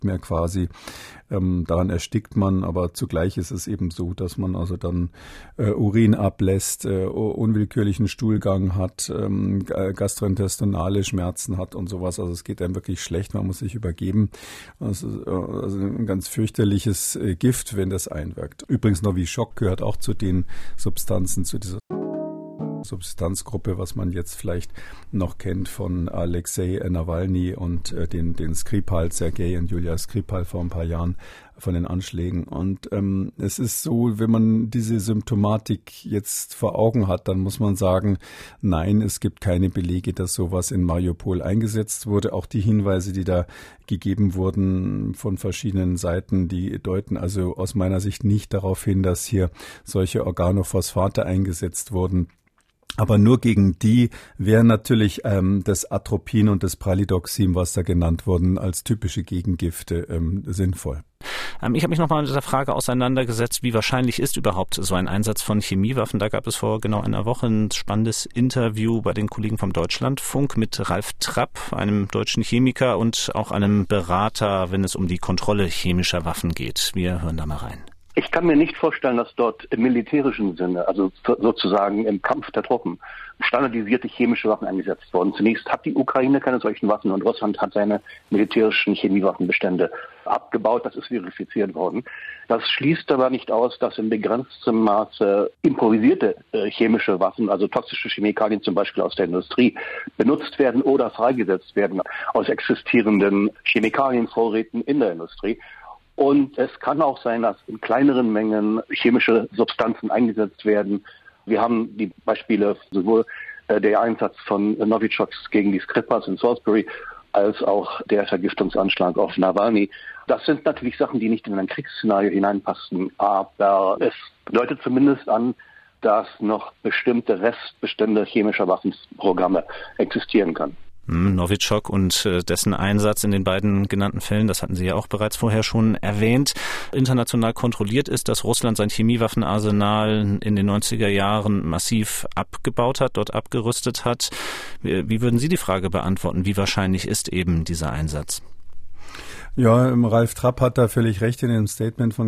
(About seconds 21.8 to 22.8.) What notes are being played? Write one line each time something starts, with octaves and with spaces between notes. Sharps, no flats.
E3 G#3 C#4 F#4
D#4
D#4
D#3 A3 C#4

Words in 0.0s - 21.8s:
mehr quasi. Ähm, daran erstickt man, aber zugleich ist es eben so, dass man also dann äh, Urin ablässt, äh, unwillkürlichen Stuhlgang hat, ähm, gastrointestinale Schmerzen hat und sowas. Also es geht einem wirklich schlecht, man muss sich übergeben. Also, also ein ganz fürchterliches äh, Gift, wenn das einwirkt. Übrigens Novichok gehört auch zu den Substanzen, zu dieser